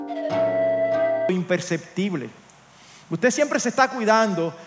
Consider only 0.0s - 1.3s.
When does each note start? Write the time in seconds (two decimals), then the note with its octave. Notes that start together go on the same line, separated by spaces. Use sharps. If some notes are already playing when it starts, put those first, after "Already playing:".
Already playing: A#3 D4 G4 C5
0.08 F5
0.15 E5
0.23 D#5
0.30 A#2 F#3 A3 C#4 E5
0.92 A#3 D#4 G4